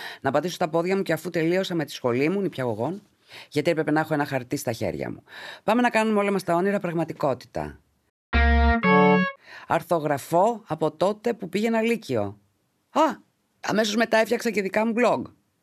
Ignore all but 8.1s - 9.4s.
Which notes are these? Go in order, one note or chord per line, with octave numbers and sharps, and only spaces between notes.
C#2 A#3
D3 F#3 A4 C#5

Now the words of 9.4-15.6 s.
αρθογραφώ από τότε που πήγαινα Λύκειο. Α, αμέσως μετά έφτιαξα και δικά μου blog.